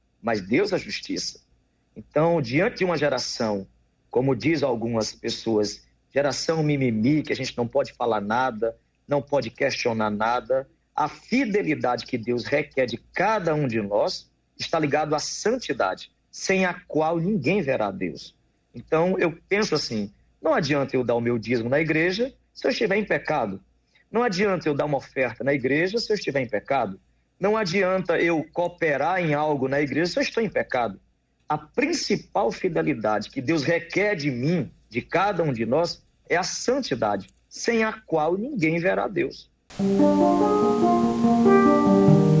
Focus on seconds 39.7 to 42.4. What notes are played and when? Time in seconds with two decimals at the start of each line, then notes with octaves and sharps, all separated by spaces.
39.79 G3
39.99 D4
40.21 F4
40.41 G#4
40.62 A#3
40.82 F4
41.03 A#3
41.24 A#3
41.45 G4
41.66 D4
41.86 G3
42.08 D#3